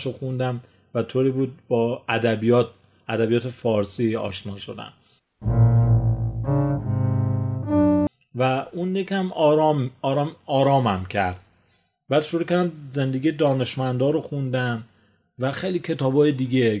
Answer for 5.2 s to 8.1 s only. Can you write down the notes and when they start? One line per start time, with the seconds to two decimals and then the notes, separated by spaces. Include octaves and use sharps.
5.44 A1 A#2
5.83 A1
6.45 C#3 D4
6.80 G#2 C3
7.66 F#2 D4